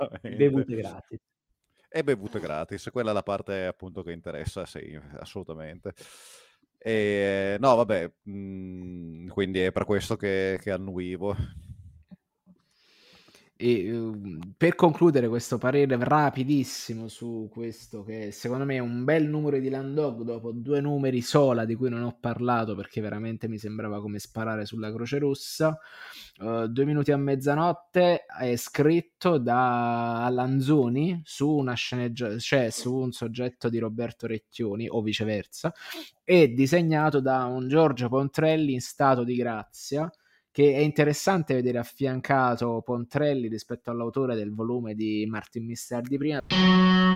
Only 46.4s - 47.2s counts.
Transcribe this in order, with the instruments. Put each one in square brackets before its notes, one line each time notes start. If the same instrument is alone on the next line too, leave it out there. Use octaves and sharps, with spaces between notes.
[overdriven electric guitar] F#3